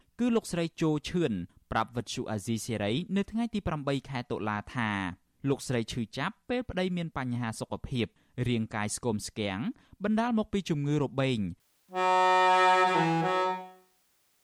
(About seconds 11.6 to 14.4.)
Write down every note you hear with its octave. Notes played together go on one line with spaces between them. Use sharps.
F#3
F#3
E3
F#3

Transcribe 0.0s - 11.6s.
គឺលោកស្រីជូឈឿន ប្រាប់វិទ្យុអាស៊ីសេរីនៅថ្ងៃទី8ខែតុលាថា លោកស្រីឈឺចាប់ពេលប្តីមានបញ្ហាសុខភាពរាងកាយស្គមស្គាំងបណ្ដាលមកពីជំងឺរបេង